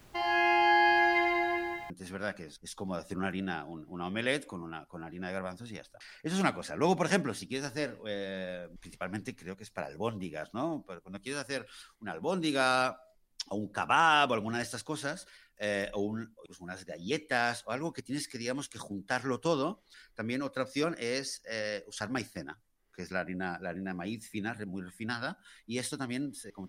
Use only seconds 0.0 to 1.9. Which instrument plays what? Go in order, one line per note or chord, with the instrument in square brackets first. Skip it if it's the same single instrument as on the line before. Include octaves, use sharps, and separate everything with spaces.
[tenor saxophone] F4 [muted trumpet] G#5